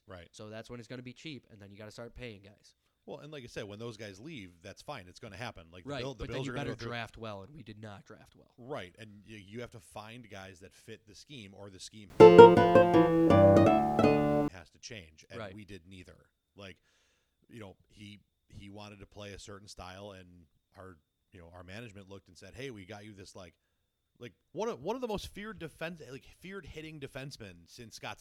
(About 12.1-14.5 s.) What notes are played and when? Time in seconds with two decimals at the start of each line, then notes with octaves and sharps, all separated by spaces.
12.20 F3 A4
12.38 A#4
12.57 F3 B4
12.75 C5
12.94 E3
13.30 G2 D5
13.56 D#5
13.66 D2 E5
13.99 E5
14.03 D3 D#5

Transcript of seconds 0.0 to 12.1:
Right. So that's when it's going to be cheap, and then you got to start paying guys. Well, and like I said, when those guys leave, that's fine. It's going to happen. Like the, right, Bill, the but then you are better go draft well, and we did not draft well. Right, and you, you have to find guys that fit the scheme, or the scheme